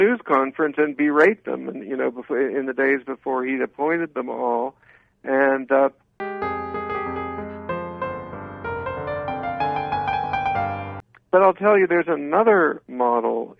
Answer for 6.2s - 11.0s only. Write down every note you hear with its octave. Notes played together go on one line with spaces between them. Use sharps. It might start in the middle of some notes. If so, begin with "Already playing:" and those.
Already playing: G#3 G4
F2 G#4
G#3 G#4
G#4
G4
F2
G#4
G#3
F3 C5
G1 C5
G2
F1 A#4
C5
D3
D5
F2 G5
F5
D3 G#5
G5
G1 G#5
G5
G#5
G1
G5
G5
G2 F5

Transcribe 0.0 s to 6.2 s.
news conference and berate them, and you know, before, in the days before he'd appointed them all. And uh,